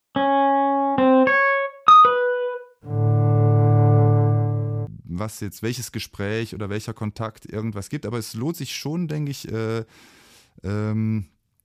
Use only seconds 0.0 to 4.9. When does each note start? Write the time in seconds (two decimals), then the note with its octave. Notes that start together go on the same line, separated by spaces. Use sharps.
0.16 C#4
0.98 C4
1.27 C#5
1.88 D#6
2.05 B4
2.86 A2 D3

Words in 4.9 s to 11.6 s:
was jetzt, welches Gespräch oder welcher Kontakt irgendwas gibt, aber es lohnt sich schon, denke ich, äh, ähm,